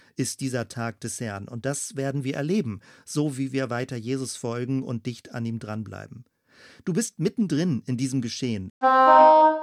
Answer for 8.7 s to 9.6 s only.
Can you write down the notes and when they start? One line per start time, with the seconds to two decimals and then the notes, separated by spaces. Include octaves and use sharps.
8.82 C4
9.07 D#4